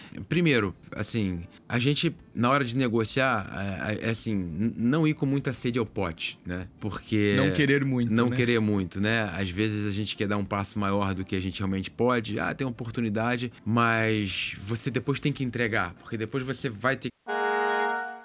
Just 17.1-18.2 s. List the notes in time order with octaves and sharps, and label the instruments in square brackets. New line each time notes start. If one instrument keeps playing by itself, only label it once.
[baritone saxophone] G#3 [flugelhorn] A#3 [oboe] F#5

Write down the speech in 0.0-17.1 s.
Primeiro, assim, a gente, na hora de negociar, é, é, assim, não ir com muita sede ao pote, né? Porque... Não querer muito, Não né? querer muito, né? Às vezes a gente quer dar um passo maior do que a gente realmente pode. Ah, tem uma oportunidade, mas você depois tem que entregar, porque depois você vai ter